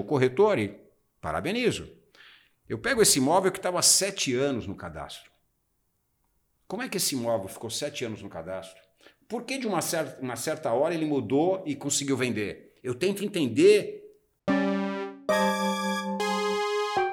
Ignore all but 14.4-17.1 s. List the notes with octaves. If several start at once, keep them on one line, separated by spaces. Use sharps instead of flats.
G3 C#4 D5
G3 C5 D#5 A5 D6 G#6
G#4 C6
F#4 G5